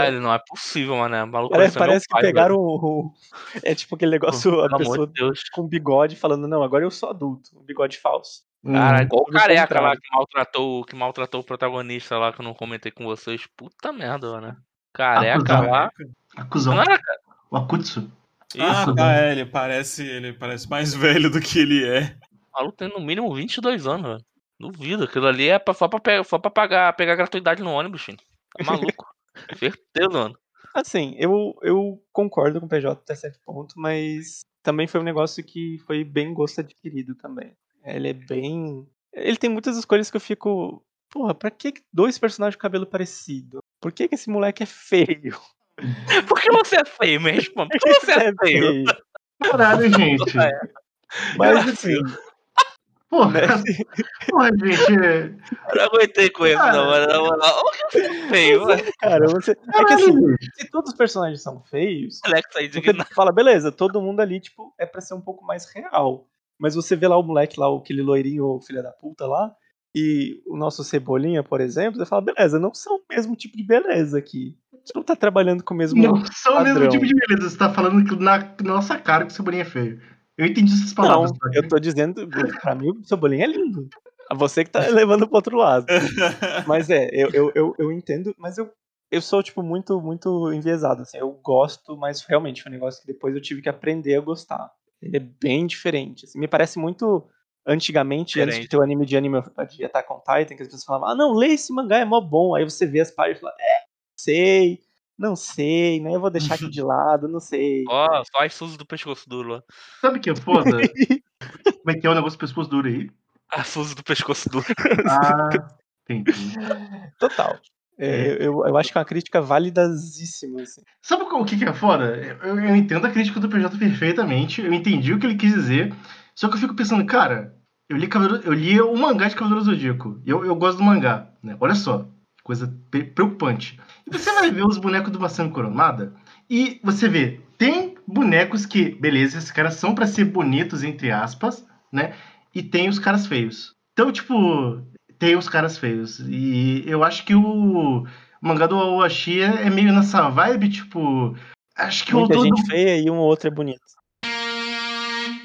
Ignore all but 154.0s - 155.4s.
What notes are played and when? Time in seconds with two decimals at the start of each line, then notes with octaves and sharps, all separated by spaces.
154.24 A#3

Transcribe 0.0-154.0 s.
Ah, ele não é possível, mano. O maluco Parece, meu parece que pai, pegaram o, o- É tipo aquele negócio, Pelo a pessoa de Deus. com bigode falando, não, agora eu sou adulto. Um bigode falso. Cara, igual o careca lá que maltratou, que maltratou o protagonista lá que eu não comentei com vocês. Puta merda, mano. Careca Acusado. lá. Acusão. Não era, cara. O Akutsu. Ah, Isso, tá, é, ele parece, ele parece mais velho do que ele é. o maluco tem no mínimo 22 anos, velho. Duvido. Aquilo ali é pra, só, pra, pe- só pra pagar, pegar gratuidade no ônibus, filho. Tá maluco. Certeza, mano. Assim, eu, eu concordo com o PJ até certo ponto, mas também foi um negócio que foi bem gosto adquirido também. Ele é bem. Ele tem muitas escolhas que eu fico. Porra, pra que que dois personagens com cabelo parecido? Por que, que esse moleque é feio? Por que você é feio mesmo? Por que você é feio? Caralho, gente. Mas assim, Porra, né? porra, gente. é- Eu não aguentei com isso, não, mano. Na moral, o que você é feio, mano? cara, você. É que assim, se todos os personagens são feios, Alex tá você indignado. fala, beleza, todo mundo ali, tipo, é pra ser um pouco mais real. Mas você vê lá o moleque lá, aquele loirinho, o filho da puta lá, e o nosso Cebolinha, por exemplo, você fala, beleza, não são o mesmo tipo de beleza aqui. Gente não tá trabalhando com o mesmo. Não são o mesmo tipo de beleza. Você tá falando que na nossa cara que o Cebolinha é feio. Eu entendi essas Não, palavras. tá? eu tô dizendo, pra mim o Cebolinha é lindo. A você que tá levando pro outro lado. Mas é, eu, eu, eu, eu entendo, mas eu, eu sou, tipo, muito, muito enviesado, assim, eu gosto, mas realmente foi um negócio que depois eu tive que aprender a gostar. Ele é bem diferente, assim, me parece muito antigamente, antes de Diferente. ter o anime de anime de Attack on Titan, que as pessoas falavam, ah, não, lê esse mangá, é mó bom, aí você vê as páginas e fala, é, sei, não sei, né, eu vou deixar aqui de lado, não sei. Ó, só as Suzy do pescoço duro lá. Sabe o que é foda? Como é que é o negócio do pescoço duro aí? A Suzy do pescoço duro. Ah, entendi. Total. É, eu, eu acho que é uma crítica validazíssima, assim. Sabe o que que é foda? Eu, eu entendo a crítica do PJ perfeitamente, eu entendi o que ele quis dizer, só que eu fico pensando, cara, eu li, Cavaleiro, eu li o mangá de Cavaleiro Zodíaco, e eu, eu gosto do mangá, né? Olha só, coisa preocupante. E você vai ver os bonecos do Masami Kurumada, e você vê, tem bonecos que, beleza, esses caras são pra ser bonitos, entre aspas, né? E tem os caras feios. Então, tipo, tem os caras feios. E eu acho que o mangá do Awashi é meio nessa vibe, tipo. Acho que o Muita do- gente feia e um ou outro é bonito.